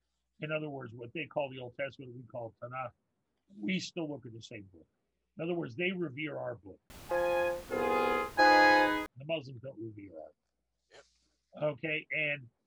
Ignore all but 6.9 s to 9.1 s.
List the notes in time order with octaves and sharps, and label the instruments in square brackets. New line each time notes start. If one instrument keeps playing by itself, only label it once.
[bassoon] F3 [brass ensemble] G#5
[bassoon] C2 [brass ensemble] B3 F4 G#4
[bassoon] F3 [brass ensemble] D#4 G#4 B4 [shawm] G#5